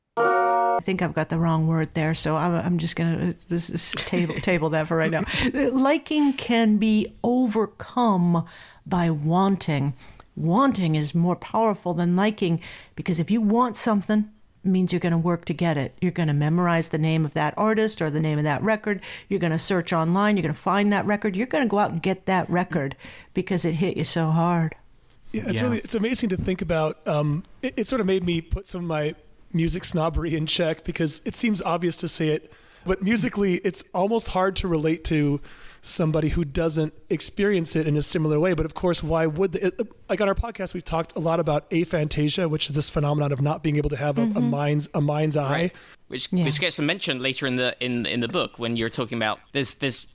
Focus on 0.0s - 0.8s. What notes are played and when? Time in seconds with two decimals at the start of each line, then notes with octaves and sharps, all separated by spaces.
0.17 A#3
0.19 A#4
0.22 C#5
0.24 F#4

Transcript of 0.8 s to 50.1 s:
think I've got the wrong word there. So I'm, I'm just gonna this is table table that for right now. Liking can be overcome by wanting. Wanting is more powerful than liking because if you want something, it means you're going to work to get it. You're going to memorize the name of that artist or the name of that record. You're going to search online. You're going to find that record. You're going to go out and get that record because it hit you so hard. Yeah, it's yeah. really it's amazing to think about. Um, it, it sort of made me put some of my music snobbery in check because it seems obvious to say it, but musically, it's almost hard to relate to somebody who doesn't experience it in a similar way. But of course, why would they? Like on our podcast, we've talked a lot about aphantasia, which is this phenomenon of not being able to have a, mm-hmm. a mind's a mind's eye. Right. Which, yeah. which gets mentioned later in the in in the book when you're talking about there's there's